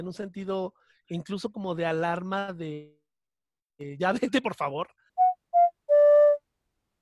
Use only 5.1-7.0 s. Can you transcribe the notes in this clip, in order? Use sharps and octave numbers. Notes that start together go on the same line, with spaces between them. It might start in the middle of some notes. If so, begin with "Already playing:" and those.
F#5
F5
D5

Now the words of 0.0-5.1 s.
en un sentido incluso como de alarma de, eh, ya vete por favor,